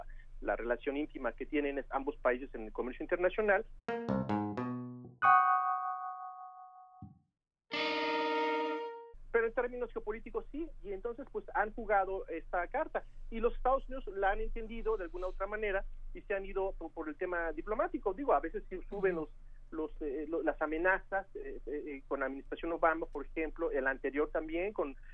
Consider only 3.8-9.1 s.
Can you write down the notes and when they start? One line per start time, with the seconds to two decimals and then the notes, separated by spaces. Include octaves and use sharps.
3.88 A#3
4.09 C2
4.29 G#2
4.57 B2
5.22 F#5 G5 C#6 D#6 F#6
7.73 D4 D#4 A#4